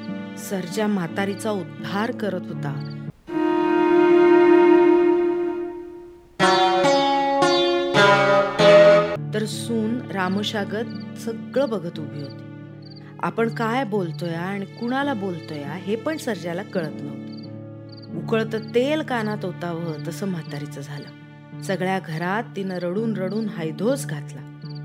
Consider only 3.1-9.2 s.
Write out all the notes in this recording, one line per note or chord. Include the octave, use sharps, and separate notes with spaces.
D#4 F4
F#3 F4
C#4
F4
C#3 G3
E2 G#3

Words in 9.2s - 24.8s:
तर सून रामशागत सगळं बघत उभी होती. आपण काय बोलतोय आणि कुणाला बोलतोय हे पण सर्जाला कळत नव्हतं. उकळतं तेल कानात होतावं तसं म्हातारीचं झालं. सगळ्या घरात तिनं रडून रडून हायधोस घातला.